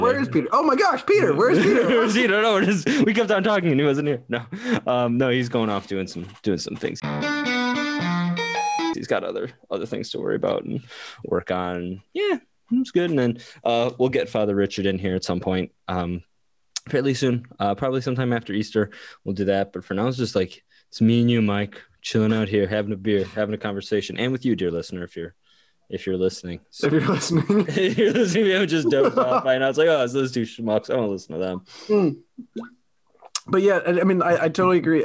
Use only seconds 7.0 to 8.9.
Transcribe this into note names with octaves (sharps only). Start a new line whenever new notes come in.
D2
D4
B3
D4
F3
A#4
G#5
E4